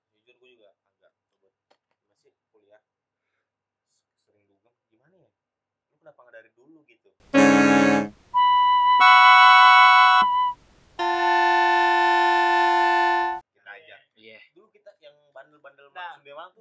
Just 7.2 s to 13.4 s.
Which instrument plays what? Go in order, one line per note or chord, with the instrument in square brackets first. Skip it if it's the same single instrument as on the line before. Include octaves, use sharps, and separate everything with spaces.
[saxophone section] G#2 D3 C#4
[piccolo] B5
[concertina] F#5 C#6 E6
[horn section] F4 F#5 A5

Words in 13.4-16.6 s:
Kita aja Iya. dulu kita yang bandel-bandel Nah, maksud Dewan tuh.